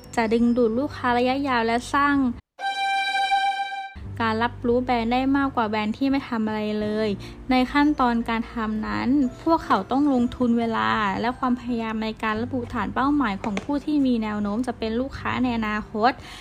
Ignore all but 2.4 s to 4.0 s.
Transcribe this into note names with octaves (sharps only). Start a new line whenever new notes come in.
G5